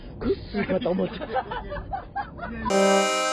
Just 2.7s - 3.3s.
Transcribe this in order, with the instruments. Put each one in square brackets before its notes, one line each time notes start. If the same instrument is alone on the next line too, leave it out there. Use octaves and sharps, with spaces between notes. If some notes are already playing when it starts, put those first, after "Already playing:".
Already playing: [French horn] G3 [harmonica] C4 D#4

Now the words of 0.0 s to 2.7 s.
クッスーかと思って。